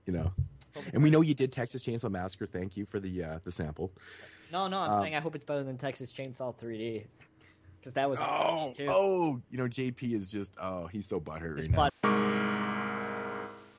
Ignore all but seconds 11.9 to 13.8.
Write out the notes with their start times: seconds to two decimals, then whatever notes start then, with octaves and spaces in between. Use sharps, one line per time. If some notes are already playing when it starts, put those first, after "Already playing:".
12.03 C2 G#2 G#3 A#4 C#6 D6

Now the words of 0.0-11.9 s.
You know, and we know you did Texas Chainsaw Massacre. Thank you for the uh, the sample. No, no, I'm Um, saying I hope it's better than Texas Chainsaw 3D. Because that was Oh, too. oh, you know, JP is just oh, he's so butthurt His right now.